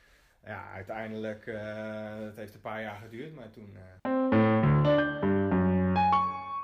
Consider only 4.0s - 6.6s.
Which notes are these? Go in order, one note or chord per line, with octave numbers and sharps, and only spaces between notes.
C4
A2
D2
D4
G6
G2
F#2
G#5
C#6